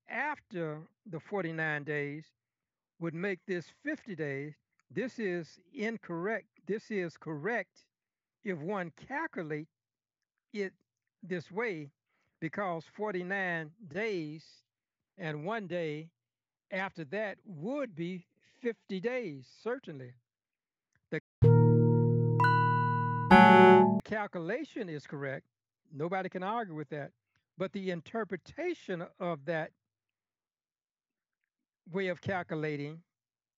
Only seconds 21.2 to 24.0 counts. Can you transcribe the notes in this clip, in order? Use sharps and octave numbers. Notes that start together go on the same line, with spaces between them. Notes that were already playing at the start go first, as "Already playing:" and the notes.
A#2 D#3 A#4
B5 F#6
F#3 G3 A3 F#4 G#5 A5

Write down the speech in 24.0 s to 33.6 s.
calculation is correct. Nobody can argue with that. But the interpretation of that way of calculating